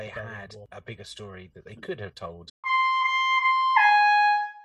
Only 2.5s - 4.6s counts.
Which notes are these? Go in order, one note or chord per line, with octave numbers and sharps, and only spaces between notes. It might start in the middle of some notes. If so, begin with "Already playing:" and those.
C6
C6
C6
G#5